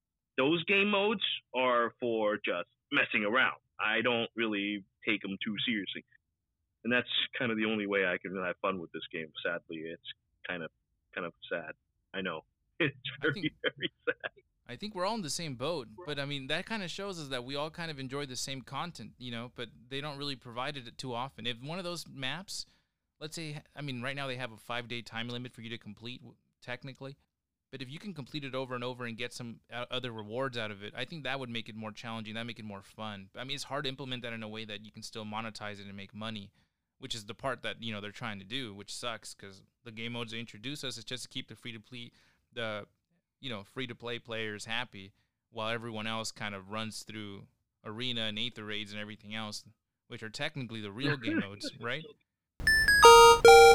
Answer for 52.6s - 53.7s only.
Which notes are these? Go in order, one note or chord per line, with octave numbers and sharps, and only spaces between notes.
A6
G#6
A#4 A#5 D#6
A#4 G5